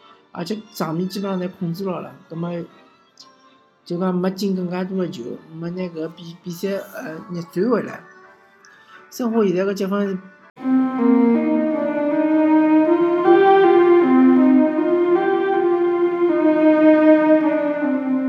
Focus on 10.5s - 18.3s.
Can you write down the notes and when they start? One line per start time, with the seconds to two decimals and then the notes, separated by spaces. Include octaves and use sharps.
10.59 C4
10.98 A#3
11.35 D#4
11.74 D4
12.11 D#4
12.88 F4
13.25 G4
13.64 F4
14.02 C4
14.40 D#4
14.78 F4
15.15 G4
15.54 F4
16.29 D#4
17.44 D4
17.82 C4